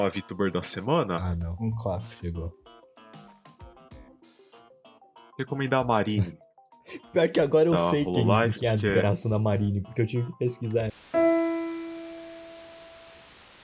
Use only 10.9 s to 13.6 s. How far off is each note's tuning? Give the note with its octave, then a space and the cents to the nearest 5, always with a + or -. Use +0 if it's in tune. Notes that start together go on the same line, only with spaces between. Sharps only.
E4 +10